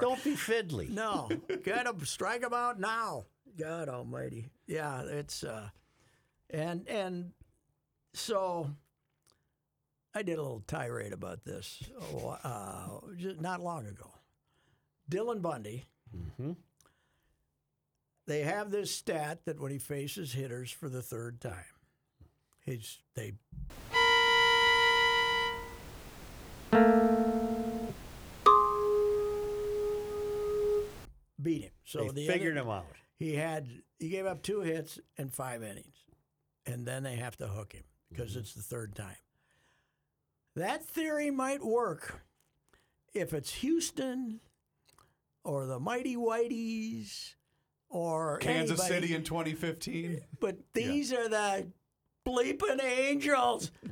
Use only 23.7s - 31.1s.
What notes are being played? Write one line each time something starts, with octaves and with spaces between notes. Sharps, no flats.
A#4 B5
A3 A#3
G#4 C6 D6 D#6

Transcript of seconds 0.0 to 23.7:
Don't be fiddly. No, get him, strike him out now. God Almighty, yeah, it's uh, and and so I did a little tirade about this oh, uh, just not long ago. Dylan Bundy. They have this stat that when he faces hitters for the third time, he's they